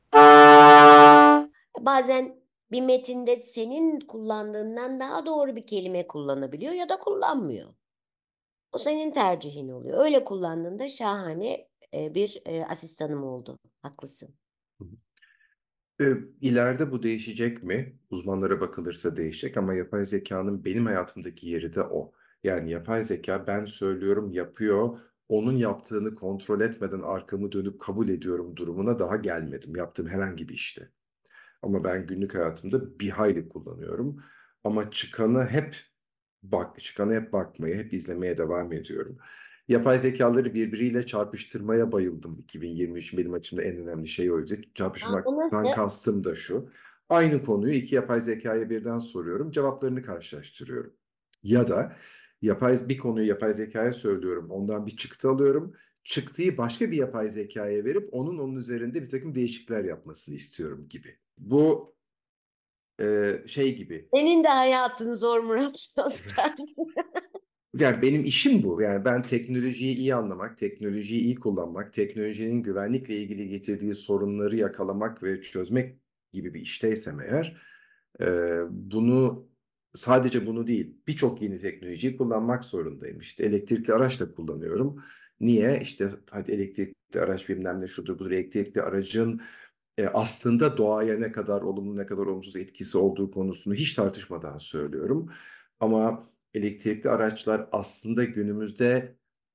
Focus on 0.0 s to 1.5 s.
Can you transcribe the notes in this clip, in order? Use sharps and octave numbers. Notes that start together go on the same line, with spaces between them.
D4 A4 F#5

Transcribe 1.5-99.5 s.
bazen bir metinde senin kullandığından daha doğru bir kelime kullanabiliyor ya da kullanmıyor. O senin tercihin oluyor. Öyle kullandığında şahane e, bir e, asistanım oldu. Haklısın. Ee, İleride bu değişecek mi? Uzmanlara bakılırsa değişecek ama yapay zekanın benim hayatımdaki yeri de o. Yani yapay zeka ben söylüyorum yapıyor. Onun yaptığını kontrol etmeden arkamı dönüp kabul ediyorum durumuna daha gelmedim. Yaptığım herhangi bir işte. Ama ben günlük hayatımda bir hayli kullanıyorum. Ama çıkanı hep bak, çıkanı hep bakmaya, hep izlemeye devam ediyorum. Yapay zekaları birbiriyle çarpıştırmaya bayıldım 2023 benim açımda en önemli şey oydu. Çarpışmaktan kastım da şu. Aynı konuyu iki yapay zekaya birden soruyorum, cevaplarını karşılaştırıyorum. Ya da yapay bir konuyu yapay zekaya söylüyorum, ondan bir çıktı alıyorum. Çıktıyı başka bir yapay zekaya verip onun onun üzerinde bir takım değişiklikler yapmasını istiyorum gibi. Bu e, şey gibi. Senin de hayatın zor Murat Özkan. Yani benim işim bu. Yani ben teknolojiyi iyi anlamak, teknolojiyi iyi kullanmak, teknolojinin güvenlikle ilgili getirdiği sorunları yakalamak ve çözmek gibi bir işteysem eğer, e, bunu sadece bunu değil, birçok yeni teknolojiyi kullanmak zorundayım. İşte elektrikli araç da kullanıyorum. Niye? İşte hadi elektrikli araç bilmem ne şudur budur. Elektrikli aracın e, aslında doğaya ne kadar olumlu ne kadar olumsuz etkisi olduğu konusunu hiç tartışmadan söylüyorum. Ama elektrikli araçlar aslında günümüzde